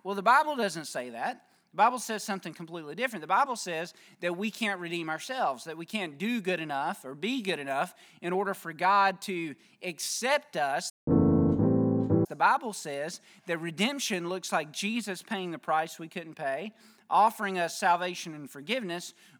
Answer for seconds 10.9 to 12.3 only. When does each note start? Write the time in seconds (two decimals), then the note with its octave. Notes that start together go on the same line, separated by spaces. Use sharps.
11.07 F#1 E2 C#3 E3 A3
11.59 A2 E3 G3 C4
12.10 A2 E3 G3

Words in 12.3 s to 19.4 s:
The Bible says that redemption looks like Jesus paying the price we couldn't pay, offering us salvation and forgiveness